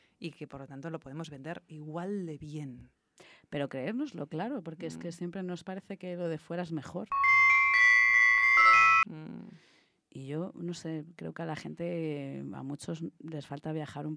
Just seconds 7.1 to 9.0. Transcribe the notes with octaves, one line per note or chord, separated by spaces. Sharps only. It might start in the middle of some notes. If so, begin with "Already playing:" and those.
C#6
C7
D7
B6
B6
C7
E6
D#7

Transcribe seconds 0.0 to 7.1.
y que por lo tanto lo podemos vender igual de bien. Pero creérnoslo, claro, porque es que Mm. siempre nos parece que lo de fuera es mejor.